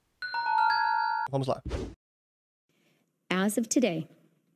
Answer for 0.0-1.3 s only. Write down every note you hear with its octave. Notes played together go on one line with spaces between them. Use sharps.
F#6
A#5
A5
F6
G#6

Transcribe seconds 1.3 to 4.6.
Vamos lá. As of today,